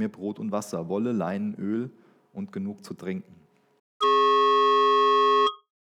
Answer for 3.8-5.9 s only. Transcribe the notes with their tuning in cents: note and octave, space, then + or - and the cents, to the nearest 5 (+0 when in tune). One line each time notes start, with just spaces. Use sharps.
G#4 +0 C#6 -25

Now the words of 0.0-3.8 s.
mir Brot und Wasser, Wolle, Leinen, Öl und genug zu trinken.